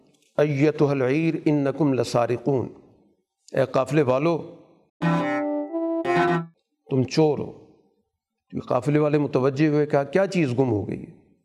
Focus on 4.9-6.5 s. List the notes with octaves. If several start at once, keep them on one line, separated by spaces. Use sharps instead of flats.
E2 E3 D4
C3
E4
C3 F4
E2 E3
E2 E3